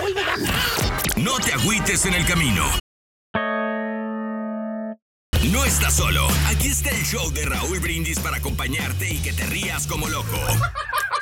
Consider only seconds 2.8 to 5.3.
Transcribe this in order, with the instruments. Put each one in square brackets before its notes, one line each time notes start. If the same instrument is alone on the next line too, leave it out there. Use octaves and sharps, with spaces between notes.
[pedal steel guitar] A3 C#5 D#5